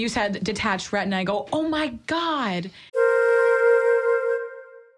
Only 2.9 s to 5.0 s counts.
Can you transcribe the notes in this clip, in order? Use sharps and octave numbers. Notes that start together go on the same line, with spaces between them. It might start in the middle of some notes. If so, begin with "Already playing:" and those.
A#4 C5